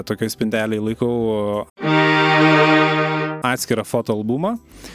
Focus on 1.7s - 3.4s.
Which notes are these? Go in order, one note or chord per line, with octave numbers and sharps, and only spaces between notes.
D#3 D#4 G4